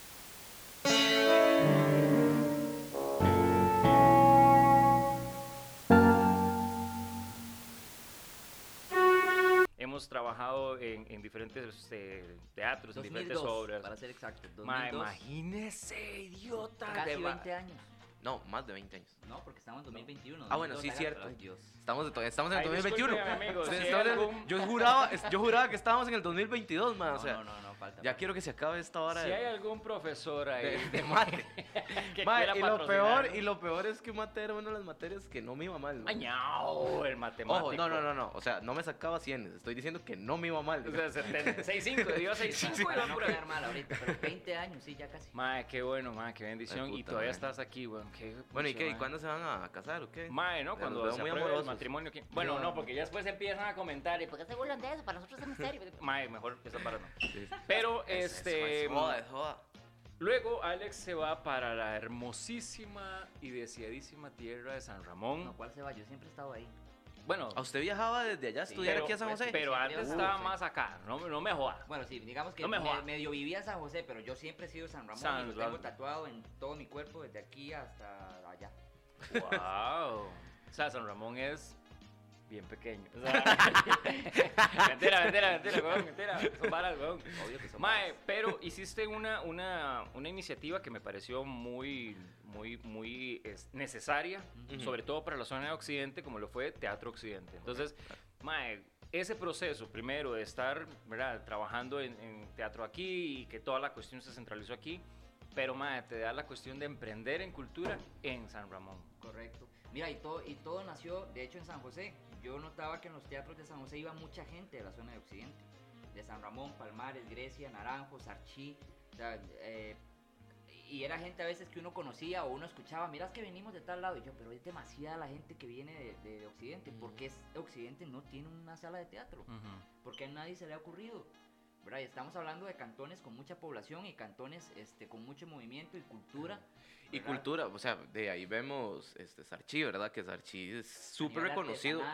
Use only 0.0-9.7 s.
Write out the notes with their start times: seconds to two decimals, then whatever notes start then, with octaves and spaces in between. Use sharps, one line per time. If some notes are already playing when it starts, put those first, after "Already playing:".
0.85 A3 C#4
1.27 E4 D#5
1.59 D3 D#3 G3
2.09 D3 A#3
2.94 C#2
3.20 F#1 F#2 A#2 A4
3.83 B1 B2 E3 C#4
5.90 F#2 A#3 G5 A5 F6
8.93 F#4
9.26 F#4